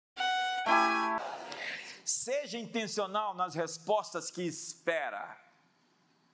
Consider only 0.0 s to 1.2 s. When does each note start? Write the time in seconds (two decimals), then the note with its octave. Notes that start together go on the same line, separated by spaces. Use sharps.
0.16 F#5
0.66 A3 E4 G4 G#5